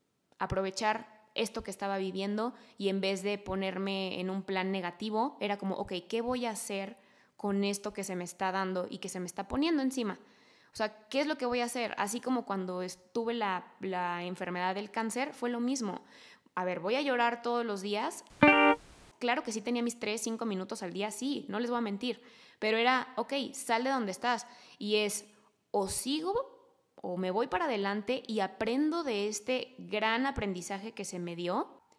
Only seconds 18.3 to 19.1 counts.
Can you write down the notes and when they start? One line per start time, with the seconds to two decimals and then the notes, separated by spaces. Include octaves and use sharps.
18.43 D4
18.48 G4
18.52 A#4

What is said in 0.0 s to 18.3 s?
aprovechar esto que estaba viviendo y en vez de ponerme en un plan negativo, era como, ok, ¿qué voy a hacer con esto que se me está dando y que se me está poniendo encima? O sea, ¿qué es lo que voy a hacer? Así como cuando estuve la, la enfermedad del cáncer, fue lo mismo. A ver, ¿voy a llorar todos los días?